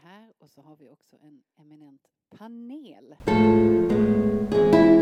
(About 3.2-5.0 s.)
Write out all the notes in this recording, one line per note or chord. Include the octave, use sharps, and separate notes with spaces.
A2 F3 G#3 A4
A2 G#3 B3
E3 G#3 C4 G#4
E4